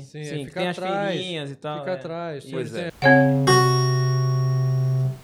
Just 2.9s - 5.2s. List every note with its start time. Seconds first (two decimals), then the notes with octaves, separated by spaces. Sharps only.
3.02 C#3 C4 C#5 F#5
3.47 C3 F#4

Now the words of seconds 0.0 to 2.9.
Sim, Sim, é, fica tem as atrás, feirinhas e tal. Fica é. atrás. Pois tem é.